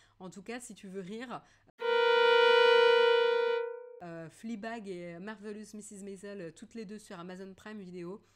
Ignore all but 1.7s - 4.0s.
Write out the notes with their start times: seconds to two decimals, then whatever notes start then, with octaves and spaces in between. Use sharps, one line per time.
1.82 A#4 B4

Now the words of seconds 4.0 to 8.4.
Fleabag et Marvelous Mrs. Maisel, toutes les deux sur Amazon Prime Video,